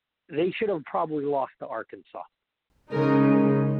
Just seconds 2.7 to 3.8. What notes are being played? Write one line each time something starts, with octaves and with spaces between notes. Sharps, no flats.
C#3 G#3 D#4 A#4